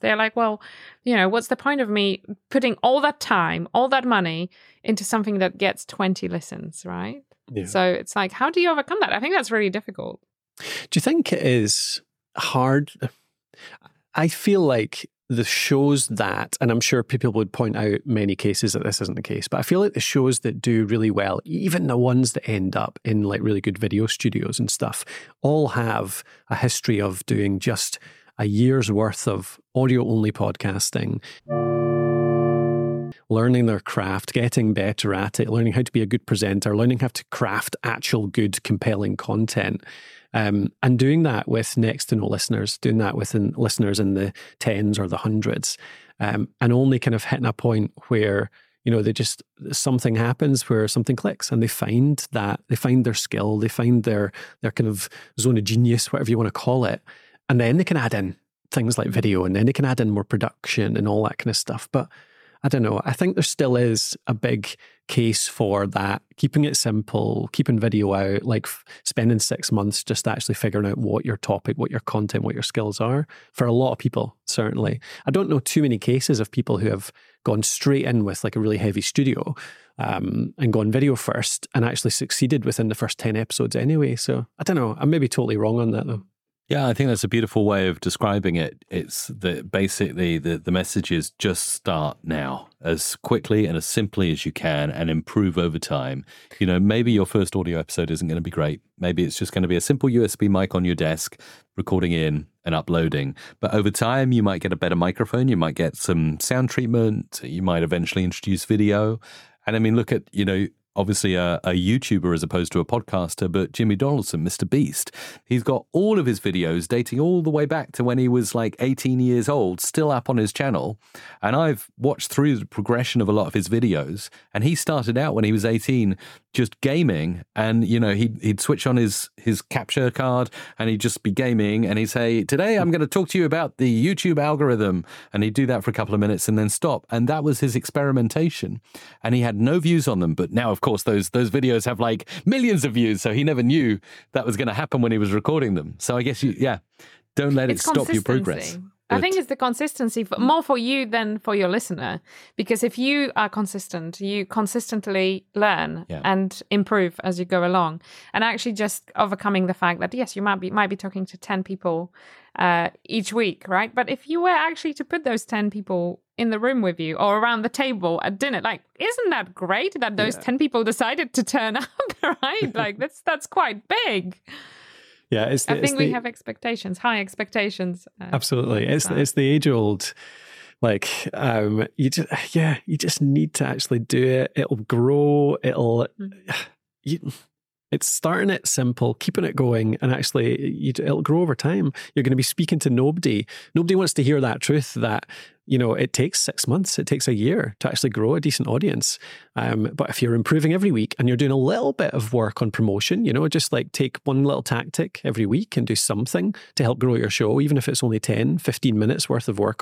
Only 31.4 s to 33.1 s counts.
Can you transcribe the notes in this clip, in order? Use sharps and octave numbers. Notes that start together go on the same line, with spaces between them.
A2 D3 A#3 F4 D5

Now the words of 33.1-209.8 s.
learning their craft, getting better at it, learning how to be a good presenter, learning how to craft actual good, compelling content. Um, and doing that with next to no listeners, doing that with listeners in the tens or the hundreds um, and only kind of hitting a point where you know they just something happens where something clicks and they find that they find their skill they find their their kind of zone of genius whatever you want to call it and then they can add in things like video and then they can add in more production and all that kind of stuff but I don't know. I think there still is a big case for that. Keeping it simple, keeping video out, like spending six months just actually figuring out what your topic, what your content, what your skills are. For a lot of people, certainly. I don't know too many cases of people who have gone straight in with like a really heavy studio um, and gone video first and actually succeeded within the first 10 episodes anyway. So I don't know. I may be totally wrong on that though. Yeah, I think that's a beautiful way of describing it. It's that basically the, the message is just start now as quickly and as simply as you can and improve over time. You know, maybe your first audio episode isn't going to be great. Maybe it's just going to be a simple USB mic on your desk, recording in and uploading. But over time, you might get a better microphone, you might get some sound treatment, you might eventually introduce video. And I mean, look at, you know, obviously a, a, YouTuber as opposed to a podcaster, but Jimmy Donaldson, Mr. Beast, he's got all of his videos dating all the way back to when he was like 18 years old, still up on his channel. And I've watched through the progression of a lot of his videos. And he started out when he was 18 just gaming and you know he'd, he'd switch on his his capture card and he'd just be gaming and he'd say today i'm going to talk to you about the youtube algorithm and he'd do that for a couple of minutes and then stop and that was his experimentation and he had no views on them but now of course those those videos have like millions of views so he never knew that was going to happen when he was recording them. So i guess you yeah don't let it's it stop your progress I think it's the consistency for, more for you than for your listener. Because if you are consistent, you consistently learn yeah. and improve as you go along. And actually just overcoming the fact that yes, you might be might be talking to 10 people uh, each week, right? But if you were actually to put those 10 people in the room with you or around the table at dinner, like, isn't that great that those yeah. 10 people decided to turn up, right? like that's that's quite big yeah, it's the, I think it's we the, have expectations, high expectations. Uh, absolutely, it's it's the age old Like, um, you just, yeah, you just need to actually do it. It'll grow. It'll, mm-hmm. you, it's starting it simple, keeping it going, and actually, you, it'll grow over time. You're going to be speaking to nobody. Nobody wants to hear that truth that you know it takes six months, it takes a year to actually grow a decent audience. Um, but if you're improving every week and you're doing a little bit of work on promotion, you know, just like take one little tactic every week and do something to help grow your show, even if it's only 10, 15 minutes worth of work